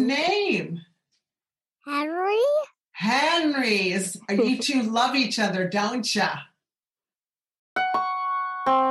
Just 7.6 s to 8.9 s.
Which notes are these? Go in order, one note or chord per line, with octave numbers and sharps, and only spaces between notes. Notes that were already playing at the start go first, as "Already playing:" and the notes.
F#5
C#6
C4